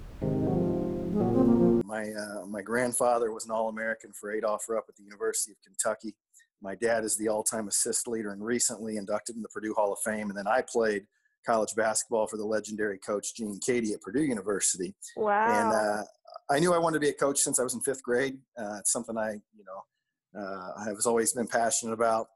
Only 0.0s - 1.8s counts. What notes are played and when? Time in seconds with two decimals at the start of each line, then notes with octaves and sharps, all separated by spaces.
0.21 G#2 C3 D#3
0.38 D#3
0.47 F#3
0.55 F3
1.12 G#3
1.20 A#2 C#3 F#3
1.33 C4
1.46 A#3
1.58 F3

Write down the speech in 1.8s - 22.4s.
My uh, my grandfather was an All American for Adolph Rupp at the University of Kentucky. My dad is the all time assist leader and recently inducted in the Purdue Hall of Fame. And then I played college basketball for the legendary coach Gene Keady at Purdue University. Wow! And uh, I knew I wanted to be a coach since I was in fifth grade. Uh, it's something I, you know, uh, I have always been passionate about.